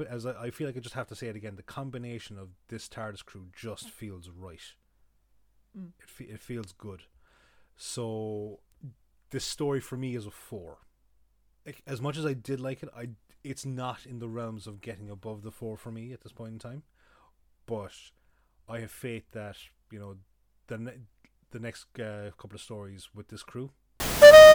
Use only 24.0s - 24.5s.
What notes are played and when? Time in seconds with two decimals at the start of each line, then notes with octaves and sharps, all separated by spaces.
24.22 D5
24.32 D#5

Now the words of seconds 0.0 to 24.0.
As I, I feel like I just have to say it again, the combination of this TARDIS crew just feels right. Mm. It fe- it feels good. So this story for me is a four. As much as I did like it, I it's not in the realms of getting above the four for me at this point in time. but I have faith that you know the ne- the next uh, couple of stories with this crew.